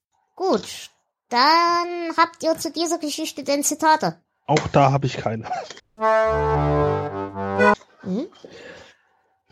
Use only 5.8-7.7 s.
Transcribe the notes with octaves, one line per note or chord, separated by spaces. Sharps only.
A3
D2
D3
G2
G2
G2
G#3 B4